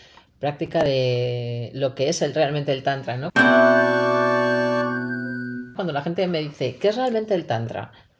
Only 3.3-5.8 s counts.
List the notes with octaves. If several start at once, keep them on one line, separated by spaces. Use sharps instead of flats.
B2 C4 E4 D5 A5 C#6 F#6 G6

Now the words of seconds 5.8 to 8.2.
Cuando la gente me dice, ¿qué es realmente el Tantra?